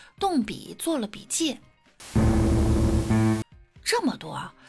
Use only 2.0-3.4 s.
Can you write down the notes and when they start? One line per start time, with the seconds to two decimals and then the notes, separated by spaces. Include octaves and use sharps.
2.16 D#1 C#2 A2
3.10 A2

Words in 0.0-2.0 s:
动笔做了笔记。